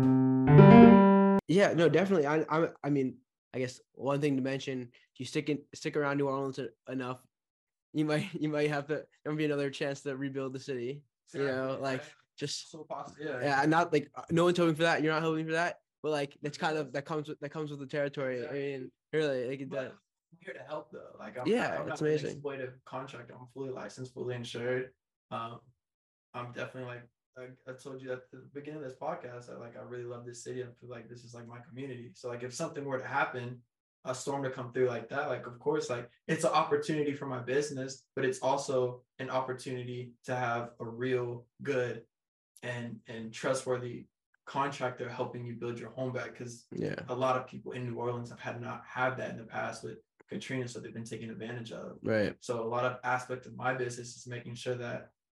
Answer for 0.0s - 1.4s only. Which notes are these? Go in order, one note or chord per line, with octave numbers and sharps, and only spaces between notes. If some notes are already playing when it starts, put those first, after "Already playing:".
Already playing: C3
D3
G3
A#3
G3